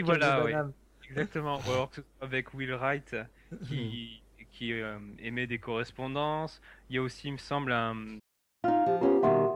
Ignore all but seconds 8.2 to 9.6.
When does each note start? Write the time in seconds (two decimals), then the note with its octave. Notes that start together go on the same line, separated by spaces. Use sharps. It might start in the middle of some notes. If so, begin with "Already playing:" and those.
8.64 D#4 F4 F5 F6
8.86 F3 G4
9.01 B3 C#4 F4 G4 C5
9.23 B2 D#3 G3 E5 F#5 C6